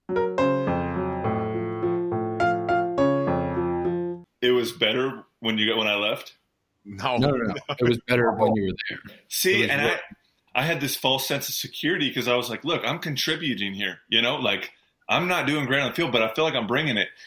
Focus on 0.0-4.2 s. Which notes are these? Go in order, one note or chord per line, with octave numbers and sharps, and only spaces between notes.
F#3
A#4
C#3 C5
F2
F#3
A2
F3
F3
A2
F3 F5
F3 F5
C#3 C#5
F2
F3
F3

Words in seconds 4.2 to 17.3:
it was better when you got when I left. No, No, no, no. It was better when you were there. See, and what- I, I had this false sense of security because I was like, look, I'm contributing here. You know, like I'm not doing great on the field, but I feel like I'm bringing it.